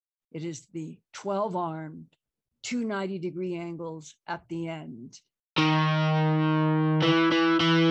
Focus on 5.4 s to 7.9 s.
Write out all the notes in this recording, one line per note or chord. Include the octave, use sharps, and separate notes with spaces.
D#3
E3
E3
E3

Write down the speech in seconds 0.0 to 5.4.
It is the 12 armed, two 90 degree angles at the end